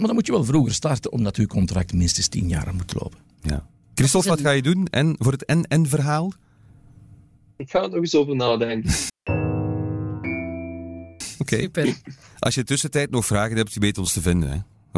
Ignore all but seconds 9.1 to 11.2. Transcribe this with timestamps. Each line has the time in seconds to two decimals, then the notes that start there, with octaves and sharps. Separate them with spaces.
9.27 E1 G#2 D#3 B3 C#5 E7
10.23 F2 E4 C#7 D7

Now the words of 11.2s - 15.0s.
Oké. Okay. Als je tussentijd nog vragen hebt, je weet ons te vinden. Oké?